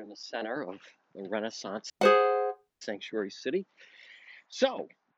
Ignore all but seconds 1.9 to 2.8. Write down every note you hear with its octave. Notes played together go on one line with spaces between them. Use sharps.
G#4 C5 F#5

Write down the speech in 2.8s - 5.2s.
Sanctuary City. So,